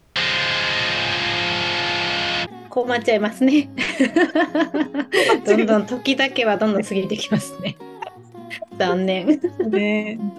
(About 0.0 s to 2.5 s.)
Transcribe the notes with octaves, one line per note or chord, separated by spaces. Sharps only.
F3 G#3